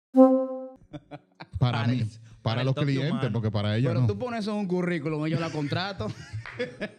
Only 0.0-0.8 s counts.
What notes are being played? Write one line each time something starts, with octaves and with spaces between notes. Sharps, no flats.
C4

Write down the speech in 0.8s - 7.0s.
Para Para mí. Para, los clientes, humano. porque para ella Pero no. tú pones eso en un currículum, ellos la contrato.